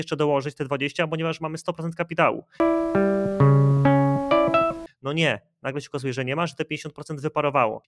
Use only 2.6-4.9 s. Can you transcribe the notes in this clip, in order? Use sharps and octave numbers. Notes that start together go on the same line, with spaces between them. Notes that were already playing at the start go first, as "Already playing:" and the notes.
Already playing: E4 D5
G3
C#3
C#4
E4 D5
E5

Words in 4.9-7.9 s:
No nie, nagle się okazuje, że nie ma, że te 50% wyparowało.